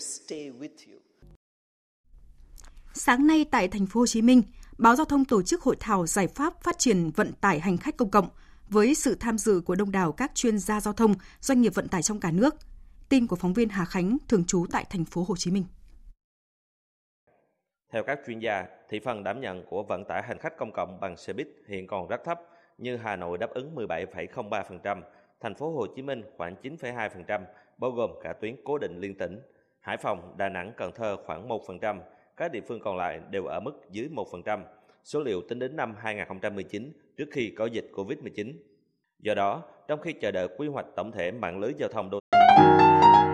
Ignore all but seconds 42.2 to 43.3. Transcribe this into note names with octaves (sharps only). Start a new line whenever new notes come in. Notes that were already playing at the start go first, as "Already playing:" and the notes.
F5
F#5
G5
F#2 D#3 F#3 G#5
A5
A#5
G#5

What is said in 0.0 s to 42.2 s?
Sáng nay tại thành phố Hồ Chí Minh, Báo Giao thông tổ chức hội thảo giải pháp phát triển vận tải hành khách công cộng với sự tham dự của đông đảo các chuyên gia giao thông, doanh nghiệp vận tải trong cả nước. Tin của phóng viên Hà Khánh thường trú tại thành phố Hồ Chí Minh. Theo các chuyên gia, thị phần đảm nhận của vận tải hành khách công cộng bằng xe buýt hiện còn rất thấp, như Hà Nội đáp ứng 17,03%, thành phố Hồ Chí Minh khoảng 9,2%, bao gồm cả tuyến cố định liên tỉnh. Hải Phòng, Đà Nẵng, Cần Thơ khoảng 1%, các địa phương còn lại đều ở mức dưới 1%. Số liệu tính đến năm 2019 trước khi có dịch Covid-19. Do đó, trong khi chờ đợi quy hoạch tổng thể mạng lưới giao thông đô